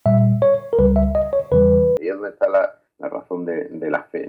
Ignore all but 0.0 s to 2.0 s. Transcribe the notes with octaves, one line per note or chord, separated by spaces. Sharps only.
A#2 G3 E5
C#5
A#4
C#2 C#3 G3 B4
E5
D#5
C#5
E2 C#3 E3 G3 B4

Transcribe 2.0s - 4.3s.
Y es donde está la, la razón de, de la fe.